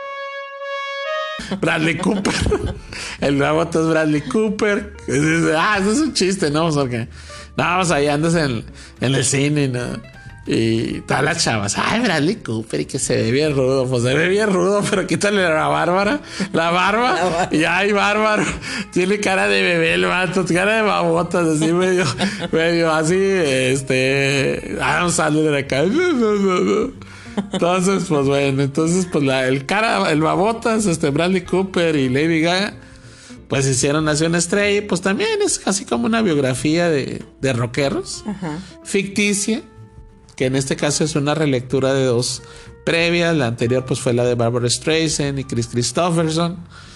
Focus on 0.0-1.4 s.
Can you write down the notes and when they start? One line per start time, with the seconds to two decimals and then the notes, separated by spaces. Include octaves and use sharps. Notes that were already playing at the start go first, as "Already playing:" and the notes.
Already playing: C#5
0.60 C#5
1.06 D#5